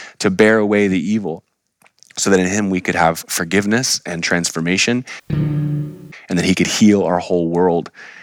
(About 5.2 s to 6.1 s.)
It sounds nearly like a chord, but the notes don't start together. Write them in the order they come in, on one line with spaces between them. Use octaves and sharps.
D#3 D3 F#3 F3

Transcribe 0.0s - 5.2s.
to bear away the evil so that in him we could have forgiveness and transformation,